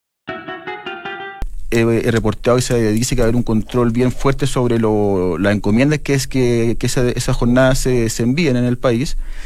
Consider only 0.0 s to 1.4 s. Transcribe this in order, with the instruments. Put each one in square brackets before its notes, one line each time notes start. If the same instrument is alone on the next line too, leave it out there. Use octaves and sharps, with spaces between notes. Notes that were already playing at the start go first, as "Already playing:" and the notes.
[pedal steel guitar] E4 F#4
E4 F#4
F#4 G#4
F4 G4
F4 G4
G4